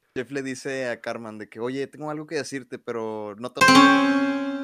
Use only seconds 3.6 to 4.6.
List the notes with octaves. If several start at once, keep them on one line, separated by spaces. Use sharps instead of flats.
C5
C4
C#4